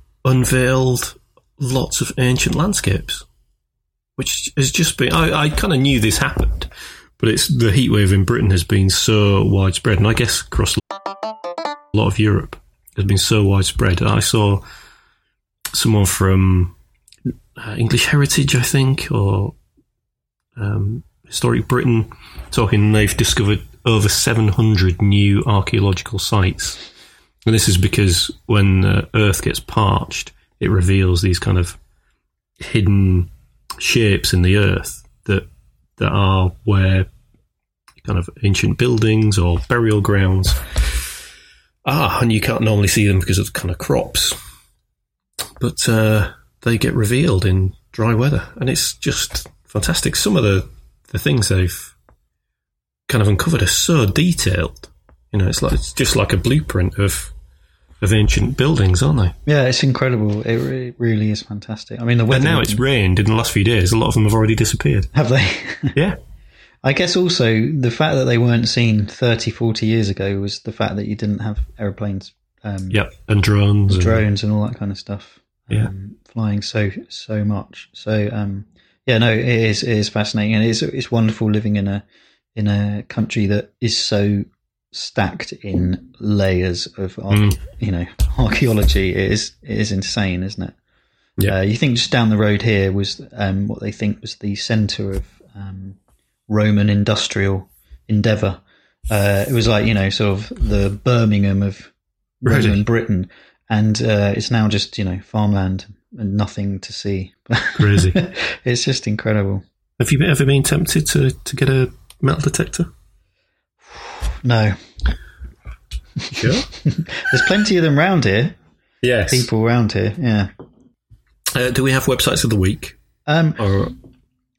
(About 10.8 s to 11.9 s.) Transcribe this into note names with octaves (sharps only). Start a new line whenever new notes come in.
G3
G3
A3
F3
E4
D4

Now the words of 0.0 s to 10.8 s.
unveiled lots of ancient landscapes, which has just been. I, I kind of knew this happened, but it's the heatwave in Britain has been so widespread, and I guess across a